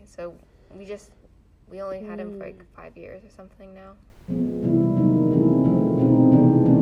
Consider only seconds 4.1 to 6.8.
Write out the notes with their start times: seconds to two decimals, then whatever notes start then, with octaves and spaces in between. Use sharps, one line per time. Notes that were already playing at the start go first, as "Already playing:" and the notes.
4.28 F3 G#3 B3
4.63 C3 E3 G3 B3 E4
4.97 D#3 F#3 A#3 D#4
5.31 E3 A3 C4 E4 G#4
5.64 C#3 F3 A3
5.98 B2 G#3 C4 D#4
6.32 C3 E3 G#3 B3 D4
6.66 E3 A3 C#4